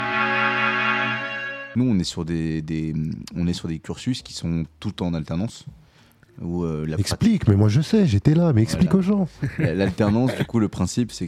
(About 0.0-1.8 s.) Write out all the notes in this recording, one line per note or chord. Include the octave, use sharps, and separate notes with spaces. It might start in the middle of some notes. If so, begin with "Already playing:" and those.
Already playing: B2 A3 C#4
C#5